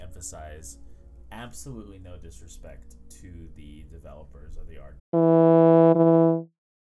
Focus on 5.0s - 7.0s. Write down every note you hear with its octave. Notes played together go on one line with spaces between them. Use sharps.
E3
E3